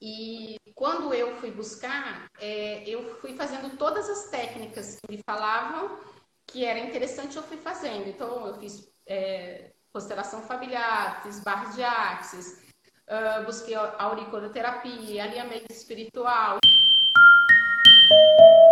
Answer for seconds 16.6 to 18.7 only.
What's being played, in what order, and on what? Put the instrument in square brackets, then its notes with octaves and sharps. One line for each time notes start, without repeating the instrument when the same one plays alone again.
[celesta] G7
F6
A#6
G7
D#5
E5